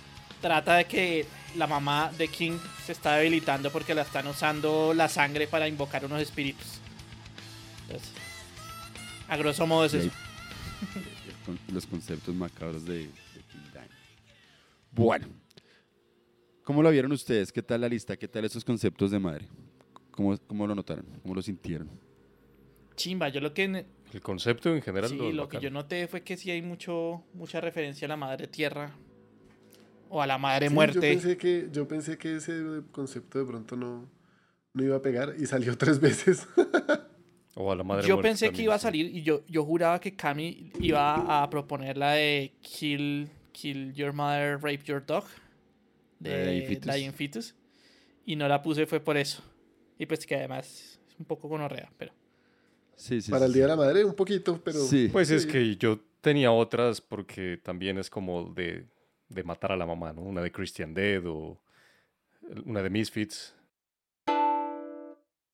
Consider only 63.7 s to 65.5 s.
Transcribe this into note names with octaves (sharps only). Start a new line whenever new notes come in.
D4 E4 B4 A5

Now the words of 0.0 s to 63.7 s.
trata de que la mamá de King se está debilitando porque la están usando la sangre para invocar unos espíritus. Entonces, a grosso modo es eso. los conceptos macabros de, de King Diamond. Bueno, ¿cómo lo vieron ustedes? ¿Qué tal la lista? ¿Qué tal esos conceptos de madre? ¿Cómo, cómo lo notaron? ¿Cómo lo sintieron? Chimba, yo lo que El concepto en general. Sí, es lo que yo noté fue que sí hay mucho, mucha referencia a la madre tierra o a la madre Sí, Yo muerte. pensé, que, yo pensé que ese concepto de pronto no, no iba a pegar y salió tres veces. O a la madre Yo muerte pensé que iba a salir y yo, yo juraba que Cami iba a proponer la de Kill, kill Your Mother, Rape Your Dog de Dying Fetus. Dying Fetus. Y no la puse fue por eso. Y pues que además es un poco gonorrea, pero... Sí, sí. Para sí, el Día de la Madre, un poquito, pero. Sí. Pues es que yo tenía otras porque también es como de, de matar a la mamá, ¿no? Una de Christian Dead o una de Misfits.